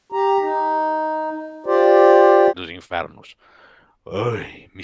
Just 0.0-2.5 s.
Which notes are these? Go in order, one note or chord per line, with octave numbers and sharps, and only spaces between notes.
G4 A#5
D#4
F4 G4 C5 D5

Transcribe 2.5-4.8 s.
dos infernos. Ai, me